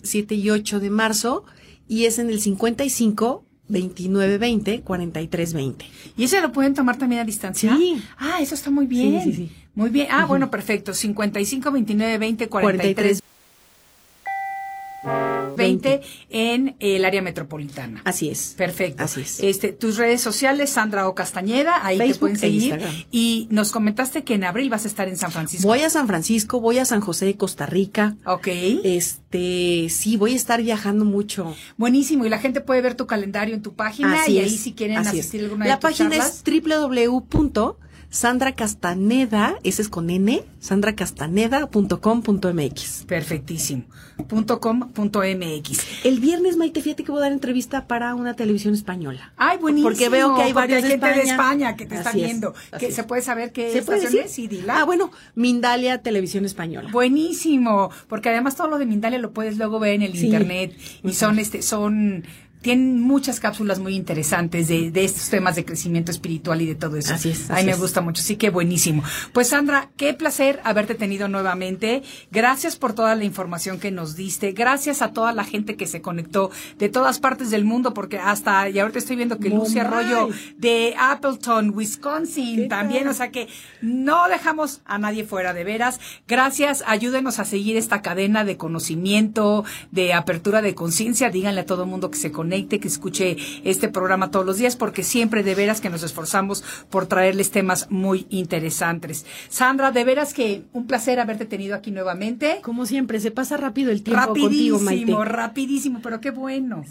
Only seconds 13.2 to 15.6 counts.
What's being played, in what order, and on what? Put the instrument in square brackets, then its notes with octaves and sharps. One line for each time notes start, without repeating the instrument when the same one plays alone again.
[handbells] G5 B6
[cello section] C#3 [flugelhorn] A#3 [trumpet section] G4 E5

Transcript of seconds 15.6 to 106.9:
20 en el área metropolitana. Así es. Perfecto. Así es. Este, tus redes sociales, Sandra O Castañeda, ahí te pueden e seguir. Y nos comentaste que en abril vas a estar en San Francisco. Voy a San Francisco, voy a San José de Costa Rica. Ok. Este, sí, voy a estar viajando mucho. Buenísimo. Y la gente puede ver tu calendario en tu página Así y es, ahí si quieren así asistir es. alguna La de tus página charlas. es www.sandracastaneda, ese es con N, sandracastaneda.com.mx. Perfectísimo. Punto com punto MX. El viernes, Maite, fíjate que voy a dar entrevista para una televisión española. Ay, buenísimo. Porque veo que hay varios gente de España. España que te está es, viendo. Que es. ¿Se puede saber qué ¿Se puede estación decir? es? Sí, dila. Ah, bueno, Mindalia Televisión Española. Buenísimo, porque además todo lo de Mindalia lo puedes luego ver en el Sí. internet y son este son tienen muchas cápsulas muy interesantes de, de estos temas de crecimiento espiritual y de todo eso. Así es, Ay, así me es. gusta mucho, sí que buenísimo. Pues Sandra, qué placer haberte tenido nuevamente. Gracias por toda la información que nos diste. Gracias a toda la gente que se conectó de todas partes del mundo, porque hasta, y ahorita estoy viendo que Lucy Arroyo de Appleton, Wisconsin, ¿Qué también, o sea que no dejamos a nadie fuera de veras. Gracias, ayúdenos a seguir esta cadena de conocimiento, de apertura de conciencia. Díganle a todo el mundo que se conecte, que escuche este programa todos los días, porque siempre de veras que nos esforzamos por traerles temas muy interesantes. Sandra, de veras que un placer haberte tenido aquí nuevamente. Como siempre, se pasa rápido el tiempo contigo, Maite. Rapidísimo, rapidísimo, pero qué bueno.